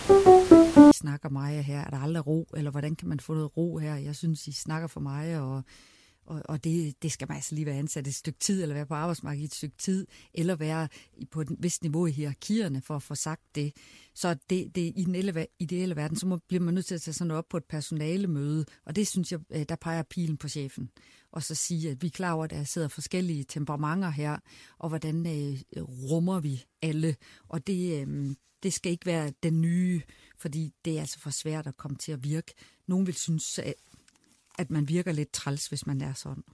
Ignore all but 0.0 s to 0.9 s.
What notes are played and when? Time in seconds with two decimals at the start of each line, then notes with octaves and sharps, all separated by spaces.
0.09 G4
0.26 F#4
0.51 E4
0.76 D4